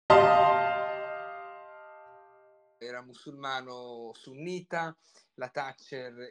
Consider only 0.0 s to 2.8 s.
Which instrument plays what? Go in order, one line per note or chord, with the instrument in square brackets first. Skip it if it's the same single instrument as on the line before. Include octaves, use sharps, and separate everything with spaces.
[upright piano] G4 D#5 F5 A5 C6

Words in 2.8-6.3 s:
era, musulmano sunnita, la Thatcher